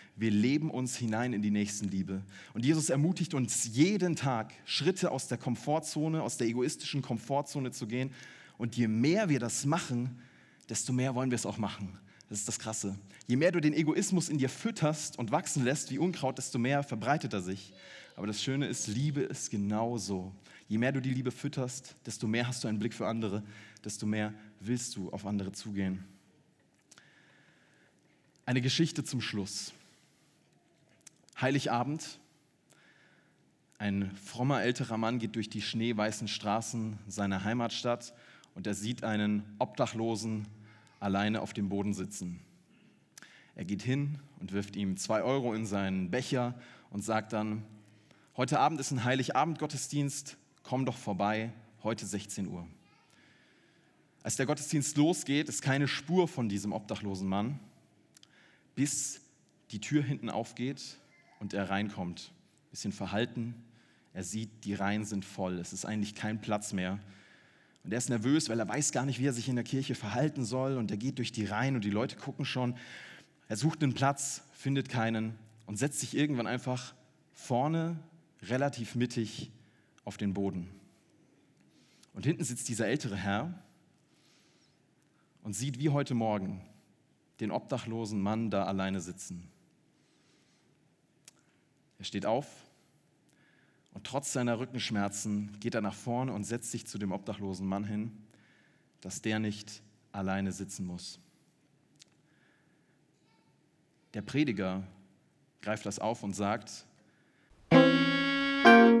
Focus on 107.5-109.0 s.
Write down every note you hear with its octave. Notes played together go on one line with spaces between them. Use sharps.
E3 C4 C#4
A#3 F4 G4 G5